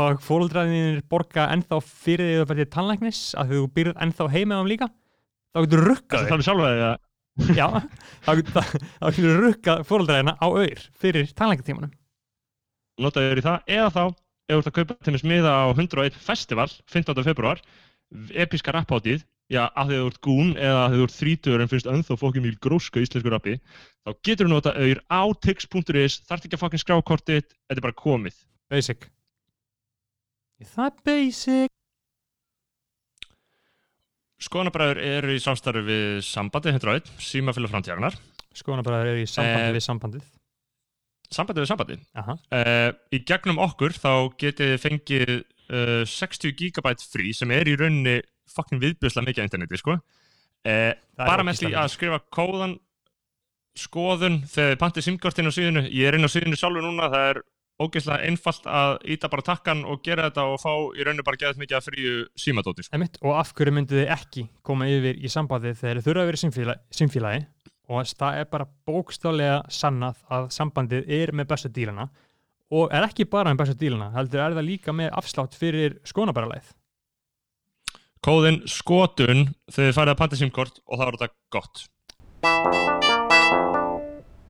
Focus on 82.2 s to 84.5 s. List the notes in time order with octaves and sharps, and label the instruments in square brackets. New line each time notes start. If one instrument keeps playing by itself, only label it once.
[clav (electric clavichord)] E3 [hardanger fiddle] E5
[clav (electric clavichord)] F2
[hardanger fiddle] E5
[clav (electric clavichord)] D4
[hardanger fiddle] D5
[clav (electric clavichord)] A#3
[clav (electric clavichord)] E3 [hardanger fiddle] E5
[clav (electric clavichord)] F2
D4